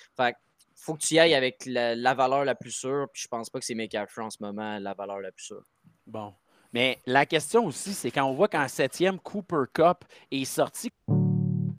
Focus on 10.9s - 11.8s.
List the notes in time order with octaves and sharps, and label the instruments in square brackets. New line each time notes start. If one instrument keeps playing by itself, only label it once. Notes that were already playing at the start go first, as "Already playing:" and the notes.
[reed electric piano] A2 D3 F#3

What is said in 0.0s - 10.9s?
Fait faut que tu y ailles avec la, la valeur la plus sûre. Puis je pense pas que c'est McCaffrey en ce moment la valeur la plus sûre. Bon. Mais la question aussi, c'est quand on voit qu'en septième, Cooper Cup est sorti.